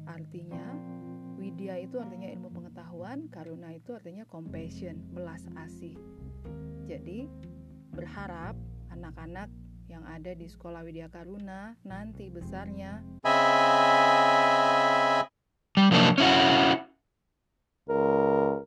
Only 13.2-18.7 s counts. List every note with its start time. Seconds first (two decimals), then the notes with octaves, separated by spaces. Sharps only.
13.25 C#3 C4 D#5 E5 G#5 B5
15.77 G3
15.91 C3 F3 F#3 A#3 D4 D#4
16.18 C#4 E4 F#4
17.89 C#2 A#4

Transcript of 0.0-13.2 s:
artinya Widya itu artinya ilmu pengetahuan, Karuna itu artinya compassion, belas asih. Jadi, berharap anak-anak yang ada di Sekolah Widya Karuna nanti besarnya